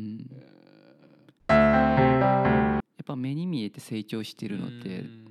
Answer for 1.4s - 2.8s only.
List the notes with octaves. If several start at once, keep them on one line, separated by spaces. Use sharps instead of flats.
D2 E5
C4
C3
G3
D2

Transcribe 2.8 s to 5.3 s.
やっぱ目に見えて成長してるのってうん。